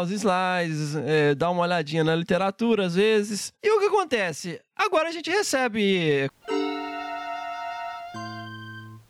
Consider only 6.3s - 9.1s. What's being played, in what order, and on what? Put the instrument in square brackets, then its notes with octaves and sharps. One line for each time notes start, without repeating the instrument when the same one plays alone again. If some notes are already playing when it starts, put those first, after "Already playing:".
[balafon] D4 G4 A4 [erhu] F5 [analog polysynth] F#5 A#5 E6
[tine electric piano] A2 C6 [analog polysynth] G6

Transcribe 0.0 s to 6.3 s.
os slides, é, dar uma olhadinha na literatura às vezes. E o que acontece? Agora a gente recebe